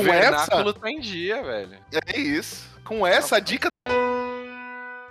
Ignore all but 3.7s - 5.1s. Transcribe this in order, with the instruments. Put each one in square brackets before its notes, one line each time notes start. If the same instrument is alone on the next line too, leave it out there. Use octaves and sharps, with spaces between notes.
[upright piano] B3 B4